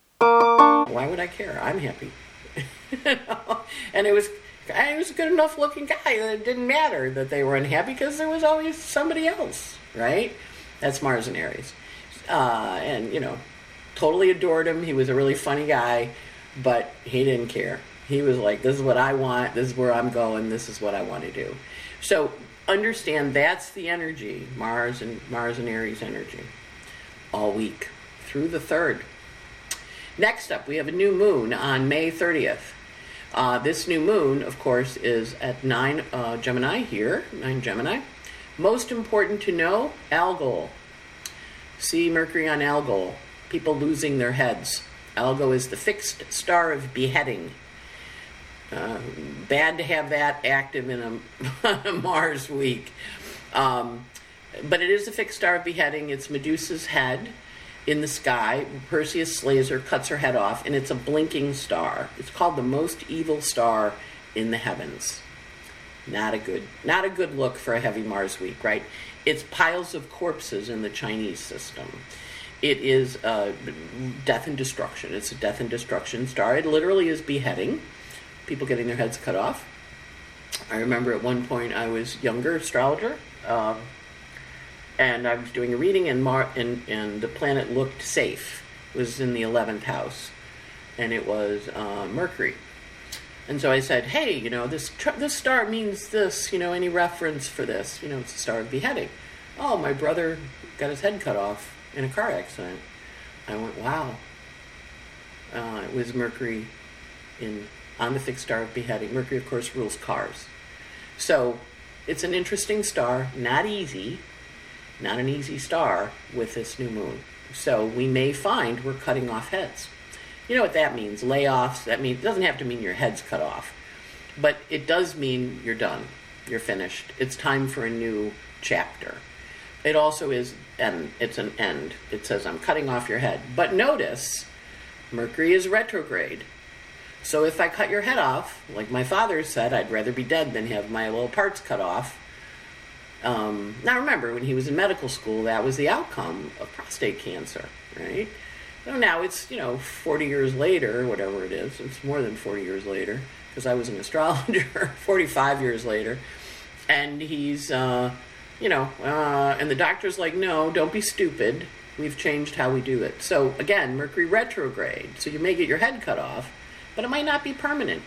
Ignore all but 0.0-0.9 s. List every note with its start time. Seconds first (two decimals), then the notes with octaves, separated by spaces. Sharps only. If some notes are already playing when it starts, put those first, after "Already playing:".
0.21 A#3 D6
0.40 D6
0.58 D4 C#6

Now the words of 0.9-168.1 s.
Why would I care? I'm happy. and it was, I was a good enough looking guy that it didn't matter that they were unhappy because there was always somebody else, right? That's Mars and Aries. Uh, and you know, totally adored him. He was a really funny guy but he didn't care. He was like, "This is what I want. This is where I'm going. This is what I want to do." So understand that's the energy, Mars and Mars and Aries energy, all week through the third. Next up, we have a new moon on May 30th. Uh, this new moon, of course, is at 9 uh, Gemini here, 9 Gemini. Most important to know Algol. See Mercury on Algol. People losing their heads. Algol is the fixed star of beheading. Uh, bad to have that active in a, Mars week. Um, but it is a fixed star of beheading. It's Medusa's head in the sky. Perseus slays her, cuts her head off, and it's a blinking star. It's called the most evil star in the heavens. Not a good, not a good look for a heavy Mars week, right? It's piles of corpses in the Chinese system. It is death and destruction. It's a death and destruction star. It literally is beheading, people getting their heads cut off. I remember at one point I was younger astrologer, um, and I was doing a reading, and Mar- and and the planet looked safe. It was in the eleventh house, and it was uh, Mercury. And so I said, "Hey, you know this this star means this. You know any reference for this? You know it's a star of beheading." Oh, my brother got his head cut off in a car accident. I went, wow. Uh, it was Mercury in on the fixed star of beheading. Mercury, of course, rules cars. So it's an interesting star, not easy, not an easy star with this new moon. So we may find we're cutting off heads. You know what that means? Layoffs. That means it doesn't have to mean your head's cut off, but it does mean you're done. You're finished. It's time for a new chapter. It also is and it's an end. It says I'm cutting off your head. But notice Mercury is retrograde. So if I cut your head off, like my father said, I'd rather be dead than have my little parts cut off. Um, now remember, when he was in medical school, that was the outcome of prostate cancer, right? So now it's, you know, 40 years later, whatever it is. It's more than 40 years later, because I was an astrologer, 45 years later. And he's, uh, you know, uh, and the doctor's like, no, don't be stupid. We've changed how we do it. So again, Mercury retrograde. So you may get your head cut off, but it might not be permanent.